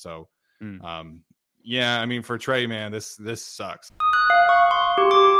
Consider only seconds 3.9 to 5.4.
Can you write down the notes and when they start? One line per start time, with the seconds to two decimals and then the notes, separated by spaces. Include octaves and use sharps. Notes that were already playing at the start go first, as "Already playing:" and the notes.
4.00 D#6
4.13 F#6
4.30 F5
4.49 C#6
4.71 C6
4.98 G4
5.11 D6